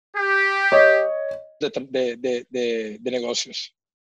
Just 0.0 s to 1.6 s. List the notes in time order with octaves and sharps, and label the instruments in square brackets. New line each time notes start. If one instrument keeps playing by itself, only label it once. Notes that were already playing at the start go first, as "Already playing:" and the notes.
[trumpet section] G4
[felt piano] C#5 D#5